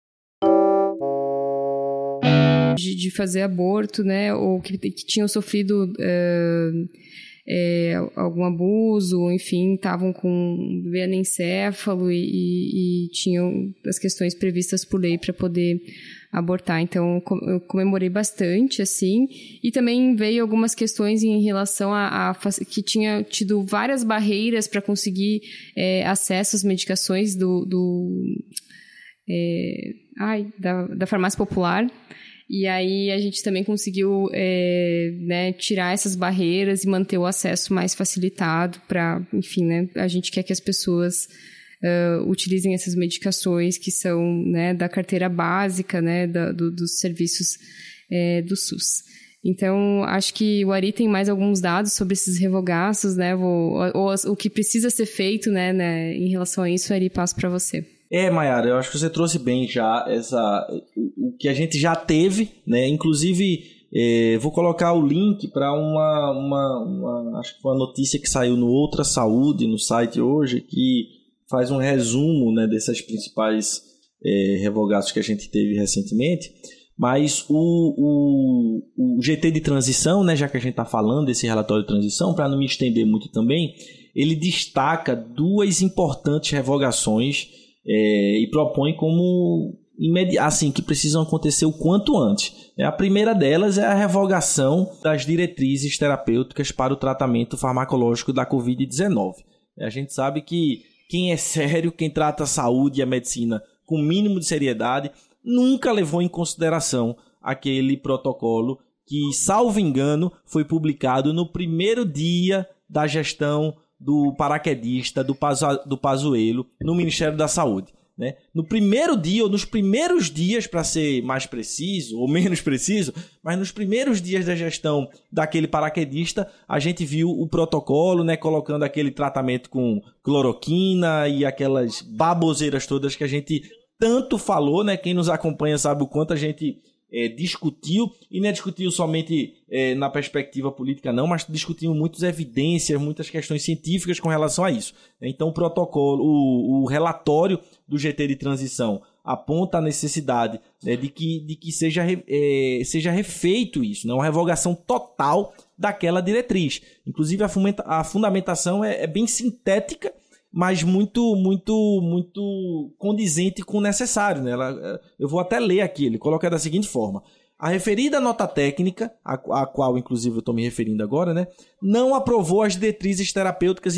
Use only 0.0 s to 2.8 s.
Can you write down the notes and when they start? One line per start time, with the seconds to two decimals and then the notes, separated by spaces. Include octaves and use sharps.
0.42 G3 E4 C#5
1.01 C#3
2.23 D3 B3 D4 B4 E5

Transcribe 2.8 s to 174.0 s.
de, de fazer aborto, né? Ou que, que tinham sofrido uh, é, algum abuso, enfim, estavam com bebê e, e, e tinham as questões previstas por lei para poder abortar. Então, eu comemorei bastante, assim. E também veio algumas questões em relação a, a que tinha tido várias barreiras para conseguir é, acesso às medicações do, do é, ai, da, da farmácia popular. E aí a gente também conseguiu é, né, tirar essas barreiras e manter o acesso mais facilitado para, enfim, né, a gente quer que as pessoas uh, utilizem essas medicações que são né, da carteira básica né, da, do, dos serviços é, do SUS. Então, acho que o Ari tem mais alguns dados sobre esses revogaços, né? Ou, ou, o que precisa ser feito, né, né em relação a isso, Ari, passo para você. É, Mayara, eu acho que você trouxe bem já essa o que a gente já teve, né? Inclusive, é, vou colocar o link para uma, uma, uma, acho que uma notícia que saiu no Outra Saúde, no site hoje, que faz um resumo né, dessas principais é, que a gente teve recentemente. Mas o, o, o GT de transição, né, já que a gente está falando desse relatório de transição, para não me estender muito também, ele destaca duas importantes revogações é, e propõe como assim que precisam acontecer o quanto antes. É, a primeira delas é a revogação das diretrizes terapêuticas para o tratamento farmacológico da Covid-19. É, a gente sabe que quem é sério, quem trata a saúde e a medicina com o mínimo de seriedade, nunca levou em consideração aquele protocolo que, salvo engano, foi publicado no primeiro dia da gestão do paraquedista do, Pazu, do Pazuello no Ministério da Saúde. Né? No primeiro dia, ou nos primeiros dias, para ser mais preciso, ou menos preciso, mas nos primeiros dias da gestão daquele paraquedista, a gente viu o protocolo, né, colocando aquele tratamento com cloroquina e aquelas baboseiras todas que a gente tanto falou, né? Quem nos acompanha sabe o quanto a gente é, discutiu, e não é discutiu somente é, na perspectiva política, não, mas discutiu muitas evidências, muitas questões científicas com relação a isso. Então, o protocolo, o, o relatório do GT de transição aponta a necessidade né, de que, de que seja, é, seja refeito isso, né, uma revogação total daquela diretriz. Inclusive, a, a fundamentação é, é bem sintética mas muito, muito, muito condizente com o necessário. Né? Ela, eu vou até ler aqui, ele coloca da seguinte forma. A referida nota técnica, a, a qual inclusive eu estou me referindo agora, né, não aprovou as diretrizes terapêuticas